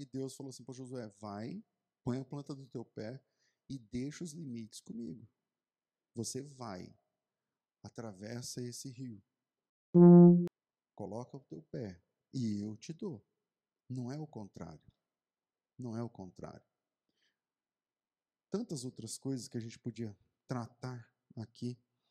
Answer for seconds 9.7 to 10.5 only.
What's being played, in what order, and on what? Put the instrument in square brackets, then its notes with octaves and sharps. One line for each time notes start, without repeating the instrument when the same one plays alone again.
[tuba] F3